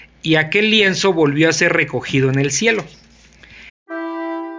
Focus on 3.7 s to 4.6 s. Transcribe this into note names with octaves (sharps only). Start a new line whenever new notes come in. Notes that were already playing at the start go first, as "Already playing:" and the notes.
E4 G4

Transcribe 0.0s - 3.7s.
y aquel lienzo volvió a ser recogido en el cielo.